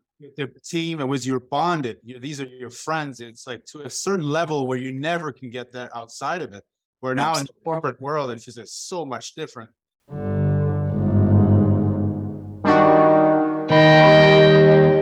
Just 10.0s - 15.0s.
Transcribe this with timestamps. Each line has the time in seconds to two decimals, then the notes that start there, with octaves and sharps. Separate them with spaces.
10.12 G1 D3
10.89 G1 G#2
12.65 D#3 G3 D4 F#4
13.70 D#2 D#3 D#5 G5 B5
14.04 G3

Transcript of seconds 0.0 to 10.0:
The team and was your bonded. You know, these are your friends. It's like to a certain level where you never can get that outside of it. Where now Absolutely. in the corporate world, and it's just so much different.